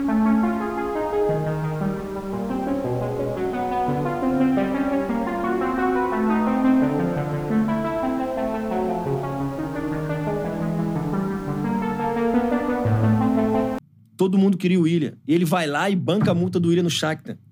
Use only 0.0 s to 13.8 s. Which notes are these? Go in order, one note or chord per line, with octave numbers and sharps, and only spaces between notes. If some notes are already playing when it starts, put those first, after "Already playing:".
Already playing: C#4
A3
C#4
F4
G#4
G#4
D#4
G#4
D#3
D#3
D#3
G3
G3
G3
A#2
C4
C#4
B2
G#3
C#4
F#3
B3
B3
D3
F4
C4
C4
G3
C#4
C#4
A#3
F4
F#4
C4
F#4
B4
A3
D#4
C4
C4
D3
F3
D3
D3
A3
E4
E4
C4
C4
A3
A3
F#3
F3
C#3
C#4
C#3
D#3
D4
D#3
D4
G#3
E3
G#3
E3
D3
G3
G3
D3
A#3
A4
A#3
A#3
B3
D4
B3
A2
A3
C4
A3
C4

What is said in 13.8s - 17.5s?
Todo mundo queria o William. E ele vai lá e banca a multa do William no Shakhtar.